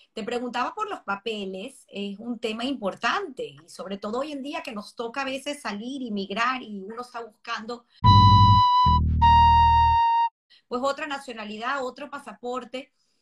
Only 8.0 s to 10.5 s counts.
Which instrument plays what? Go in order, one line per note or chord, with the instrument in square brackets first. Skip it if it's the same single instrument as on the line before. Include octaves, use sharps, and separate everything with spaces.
[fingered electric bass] A1 G2 [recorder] B5
[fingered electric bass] D#1
[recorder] A#5